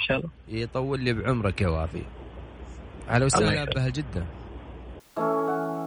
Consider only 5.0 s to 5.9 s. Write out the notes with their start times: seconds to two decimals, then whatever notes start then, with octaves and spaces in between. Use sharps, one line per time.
5.16 E3 A3 C#4 E5
5.47 F#5